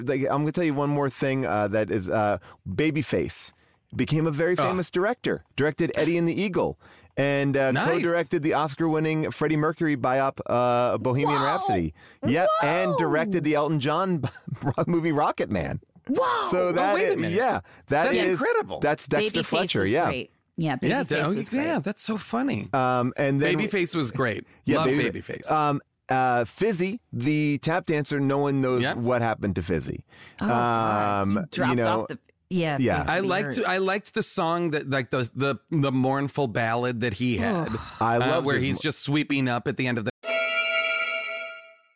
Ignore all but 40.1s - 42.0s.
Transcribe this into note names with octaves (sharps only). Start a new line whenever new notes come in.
E5 F6 C#7 D7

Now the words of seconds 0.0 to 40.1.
Like, I'm going to tell you one more thing uh, that is uh, Babyface became a very famous director. Directed Eddie and the Eagle, and uh, Nice. co-directed the Oscar-winning Freddie Mercury biop uh, Bohemian Rhapsody. Yep, and directed the Elton John movie Rocket Man. Whoa! So that wait a is- yeah, that That's is- incredible. That's Dexter Babyface Fletcher. was Yeah. great. Yeah. Yeah, Babyface oh, was great. yeah, that's so funny. Um, and then Babyface was great. Yeah, Love Baby- Babyface. Um, uh, Fizzy, the tap dancer. No one knows Yep. what happened to Fizzy. Oh, um, He dropped you know, off the. Yeah. Yeah. I liked heard. I liked the song that like the the the mournful ballad that he had. I uh, loved where his he's mo- just sweeping up at the end of the